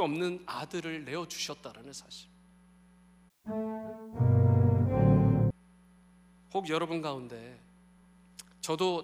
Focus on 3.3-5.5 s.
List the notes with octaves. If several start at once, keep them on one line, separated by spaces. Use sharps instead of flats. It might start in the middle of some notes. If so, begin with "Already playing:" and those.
A3
G1 G2 B2 A#3
A1 A#2 D3 F#3 C4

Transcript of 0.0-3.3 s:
없는 아들을 내어 주셨다라는 사실.